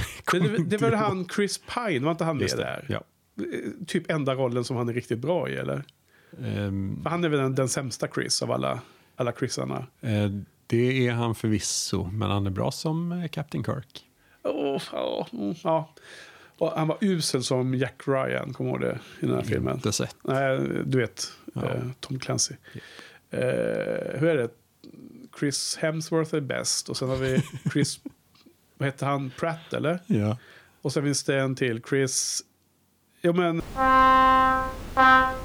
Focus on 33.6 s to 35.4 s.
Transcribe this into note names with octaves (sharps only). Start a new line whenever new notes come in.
C4
C4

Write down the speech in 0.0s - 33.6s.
Det, det, det var han Chris Pine, var inte han med Just det, där? Ja. Eh, Typ enda rollen som han är riktigt bra i, eller? För Han är väl den, den sämsta Chris av alla, alla Chrisarna. eh, det är han förvisso, men han är bra som Captain Kirk. Åh, ja, mm, ja. Och han var usel som Jack Ryan, kommer du ihåg det? I den här filmen. Inte sett. Nej, du vet. Ja. Eh, Tom Clancy. Eh, hur är det? Chris Hemsworth är bäst. Och sen har vi Chris... vad heter han? Pratt, eller? Ja. Och sen finns det en till. Chris... Jo, men...